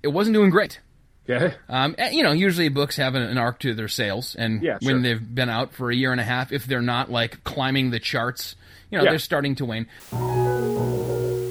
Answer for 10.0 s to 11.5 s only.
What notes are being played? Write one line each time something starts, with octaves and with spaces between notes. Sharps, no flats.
B1
A#5
G#5
B2
B4
A#3
G#4
B1 B4
B1 A#4
G#4
A#4
B2
A#4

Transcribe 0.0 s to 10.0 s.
it wasn't doing great. Okay. Um, eh, you know, usually books have an, arc to their sales, and Yeah, when sure. they've been out for a year and a half, if they're not like climbing the charts, you know, Yeah. they're starting to wane.